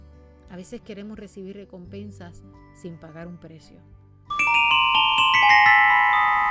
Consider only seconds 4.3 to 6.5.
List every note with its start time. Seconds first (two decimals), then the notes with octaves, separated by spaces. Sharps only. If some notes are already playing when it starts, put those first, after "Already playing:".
Already playing: D6
4.39 D7 E7
4.47 A#5
4.54 D#7 F7
4.71 C6 E7 F#7
4.95 A5 F7 G7
5.18 C6 E7 F#7
5.34 B6 C#7
5.43 G#5
5.49 A#6 C7
5.66 E6 A6 B6
5.90 B5
6.13 D#6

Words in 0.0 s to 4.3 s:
A veces queremos recibir recompensas sin pagar un precio.